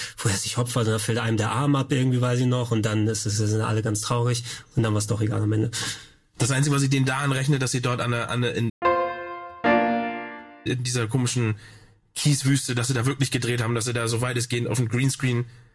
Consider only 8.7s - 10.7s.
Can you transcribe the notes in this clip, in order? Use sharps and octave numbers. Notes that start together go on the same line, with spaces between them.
F4 C5
A#3 D4 F4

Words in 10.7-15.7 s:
in dieser komischen Kieswüste, dass sie da wirklich gedreht haben, dass sie da so weitestgehend auf den Greenscreen